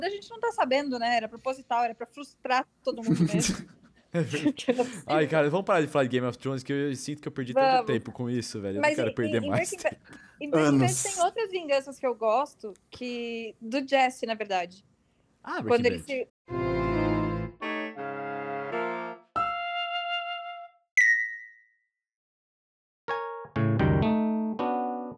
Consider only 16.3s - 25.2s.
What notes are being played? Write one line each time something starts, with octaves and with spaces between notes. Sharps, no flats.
A1 C3 E3 F4 C5
D#4
A3 D#4 G4 C#5
G#2 C#3 F5
F3 A#3 E5
F5 E6
A#6 B6
A#4 C#5 G#5
A2 C#3 C#4
C#2 F#2 D#3 G3 G5
A3 D#4
B3 C#4 D4 F#4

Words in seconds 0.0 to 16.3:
A gente não tá sabendo, né? Era proposital, era pra frustrar todo mundo mesmo. Ai, cara, vamos parar de falar de Game of Thrones, que eu sinto que eu perdi vamos. tanto tempo com isso, velho. Eu Mas não quero em, perder em, mais. Em Breaking tem outras vinganças que eu gosto, que. Do Jesse, na verdade. Ah, quando ele se...